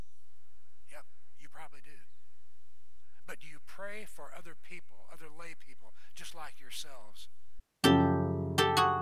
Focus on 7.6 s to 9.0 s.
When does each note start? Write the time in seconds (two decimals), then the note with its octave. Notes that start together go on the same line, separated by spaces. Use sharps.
7.84 F#2 C#3 F3 G4 A4
8.58 G4 A4
8.77 F#4 G#4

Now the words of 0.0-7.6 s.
Yep, you probably do. But do you pray for other people, other lay people, just like yourselves?